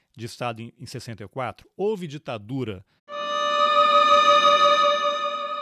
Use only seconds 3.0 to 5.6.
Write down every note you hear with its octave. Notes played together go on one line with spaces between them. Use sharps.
D5 D#6